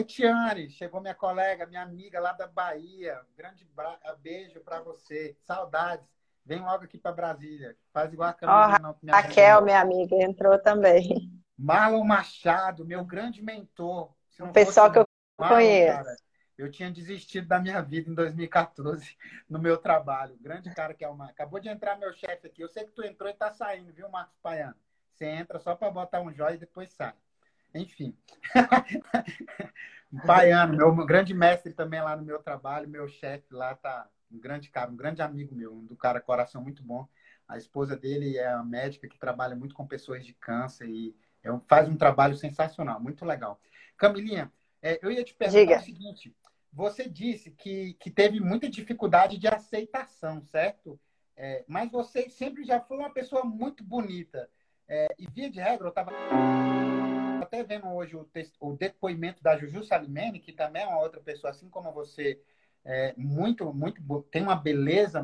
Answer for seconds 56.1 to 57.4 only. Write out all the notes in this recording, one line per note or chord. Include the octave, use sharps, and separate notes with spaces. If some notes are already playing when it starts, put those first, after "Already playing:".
Already playing: G3 B3 E4 G#4 C#5
C3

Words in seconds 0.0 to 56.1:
Tiane, chegou minha colega, minha amiga lá da Bahia. grande bra... beijo para você. Saudades. Vem logo aqui para Brasília. Faz igual a Camila. Oh, não, minha Raquel, amiga. minha amiga, entrou também. Marlon Machado, meu grande mentor. O pessoal que eu Marlon, conheço. Cara, eu tinha desistido da minha vida em 2014 no meu trabalho. grande cara que é uma. Acabou de entrar meu chefe aqui. Eu sei que tu entrou e tá saindo, viu, Marcos Paiano? Você entra só para botar um jóia e depois sai. Enfim. Baiano, meu grande mestre também lá no meu trabalho, meu chefe lá tá um grande cara, um grande amigo meu, um do cara coração muito bom. A esposa dele é a médica que trabalha muito com pessoas de câncer e é faz um trabalho sensacional, muito legal. Camilinha, é, eu ia te perguntar Diga. o seguinte: você disse que, que teve muita dificuldade de aceitação, certo? É, mas você sempre já foi uma pessoa muito bonita. É, e via de regra, eu estava